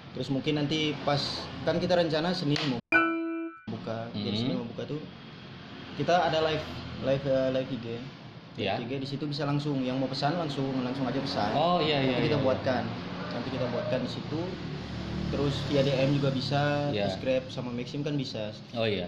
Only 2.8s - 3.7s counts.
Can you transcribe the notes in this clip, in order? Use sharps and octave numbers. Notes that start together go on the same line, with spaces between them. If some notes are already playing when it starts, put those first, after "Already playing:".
E4 E6 F#6 D7